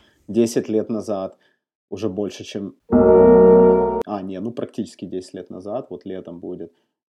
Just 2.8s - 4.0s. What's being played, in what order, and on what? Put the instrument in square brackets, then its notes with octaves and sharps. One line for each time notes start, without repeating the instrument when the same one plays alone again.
[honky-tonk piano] B1 [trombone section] F#3 A3 A#4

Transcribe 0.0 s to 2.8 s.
10 лет назад, уже больше, чем...